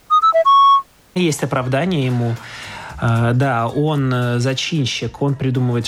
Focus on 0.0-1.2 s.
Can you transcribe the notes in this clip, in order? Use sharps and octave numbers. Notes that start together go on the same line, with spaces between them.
D#6
E6
E5
C#6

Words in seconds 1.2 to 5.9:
есть оправдание ему. Да, он э, зачинщик, он придумывает,